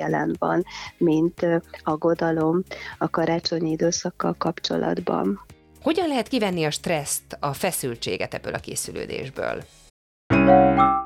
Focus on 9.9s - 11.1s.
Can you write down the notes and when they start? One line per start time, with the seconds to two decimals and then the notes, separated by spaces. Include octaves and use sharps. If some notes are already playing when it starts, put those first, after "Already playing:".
10.30 C2 C#4 D#7
10.47 C#5 F5 F#5
10.77 G5 D6 E6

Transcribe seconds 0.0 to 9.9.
jelen van, mint aggodalom a karácsonyi időszakkal kapcsolatban. Hogyan lehet kivenni a stresszt, a feszültséget ebből a készülődésből?